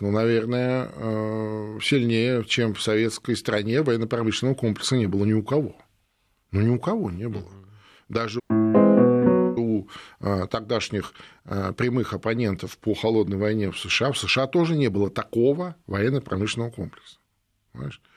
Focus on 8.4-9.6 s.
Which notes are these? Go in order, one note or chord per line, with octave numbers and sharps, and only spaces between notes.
A2
E3 G#3 C4
B2
F#3 B3